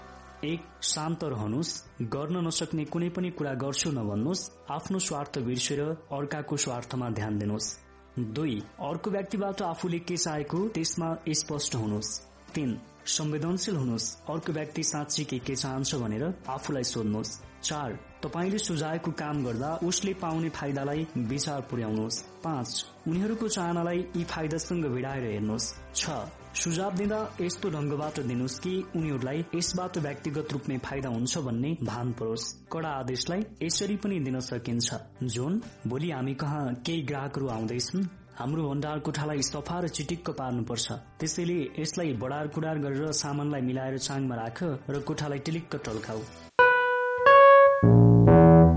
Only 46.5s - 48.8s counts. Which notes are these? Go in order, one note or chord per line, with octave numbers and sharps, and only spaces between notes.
B4
C#5
A#1
E2